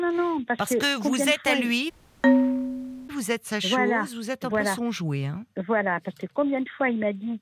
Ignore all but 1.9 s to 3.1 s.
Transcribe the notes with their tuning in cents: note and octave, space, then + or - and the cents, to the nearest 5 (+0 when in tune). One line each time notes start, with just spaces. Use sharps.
C4 -35 C#5 -5